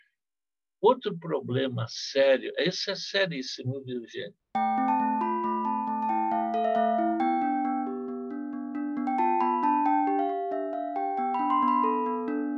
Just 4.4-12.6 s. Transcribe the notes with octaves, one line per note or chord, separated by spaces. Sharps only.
A3 G5
C4
A5
A3
F4 B5
A3 B5
C4 A5
A3 A5
A5
E4 G5
A3 F5
A4 F5
E5
A3 F5
E4
B3 G5
D4
B3
G4
B3
D4
B3
D4
B3
G5
F4 A5
B3 B5
D4 A5
D4 G5
G4
F5
G4
D4 E5
D4 F5
G4 G5
B3 G5
B5
D4
C6
B3
B5
A4
B3
D4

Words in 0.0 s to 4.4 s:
Outro problema sério, esse é seríssimo, viu, gente?